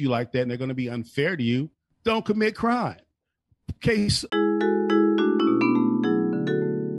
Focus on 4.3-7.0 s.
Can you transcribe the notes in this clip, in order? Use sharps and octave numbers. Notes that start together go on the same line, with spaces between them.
G#3 E4 G#4
G#3 F#4 A4
G#3 E4 G#4
A3 D4 F#4
C#4 E4
B2
B3 D4
A3
F#3 E4 G#4
D3
F#4 A4
A3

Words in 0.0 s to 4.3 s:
you like that and they're going to be unfair to you, don't commit crime case